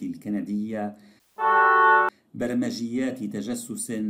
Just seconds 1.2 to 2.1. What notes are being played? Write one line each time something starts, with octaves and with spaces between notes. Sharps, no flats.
G3 F#4 A4